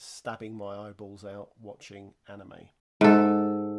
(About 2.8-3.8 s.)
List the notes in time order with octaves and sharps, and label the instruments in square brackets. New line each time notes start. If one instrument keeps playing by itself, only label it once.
[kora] G#2 A4